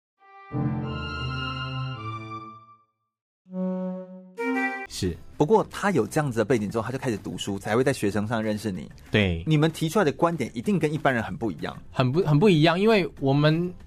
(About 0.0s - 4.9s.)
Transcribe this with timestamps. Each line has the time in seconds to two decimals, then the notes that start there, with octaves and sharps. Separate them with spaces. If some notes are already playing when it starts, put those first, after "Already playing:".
0.22 G4
0.52 F1 D3
0.86 D#2 C6 E6 F6
1.18 C3
1.97 A2 D6
3.48 F#3
4.38 C4 A#4
4.54 G4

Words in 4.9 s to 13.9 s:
是，不过他有这样子的背景之后，他就开始读书，才会在学生上认识你。对，你们提出来的观点一定跟一般人很不一样，很不很不一样，因为我们